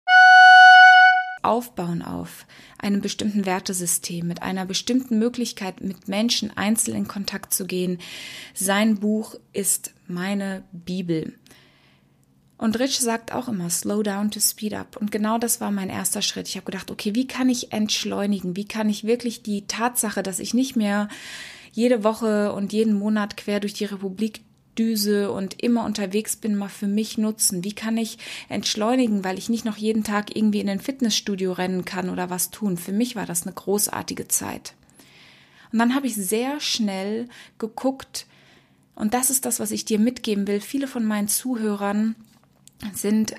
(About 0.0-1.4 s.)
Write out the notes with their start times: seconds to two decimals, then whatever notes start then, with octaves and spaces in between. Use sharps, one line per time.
0.09 F#5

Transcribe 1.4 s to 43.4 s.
aufbauen auf einem bestimmten Wertesystem, mit einer bestimmten Möglichkeit, mit Menschen einzeln in Kontakt zu gehen, sein Buch ist meine Bibel. Und Rich sagt auch immer, slow down to speed up. Und genau das war mein erster Schritt. Ich habe gedacht, okay, wie kann ich entschleunigen? Wie kann ich wirklich die Tatsache, dass ich nicht mehr jede Woche und jeden Monat quer durch die Republik Düse und immer unterwegs bin, mal für mich nutzen? Wie kann ich entschleunigen, weil ich nicht noch jeden Tag irgendwie in ein Fitnessstudio rennen kann oder was tun? Für mich war das eine großartige Zeit. Und dann habe ich sehr schnell geguckt, und das ist das, was ich dir mitgeben will. Viele von meinen Zuhörern sind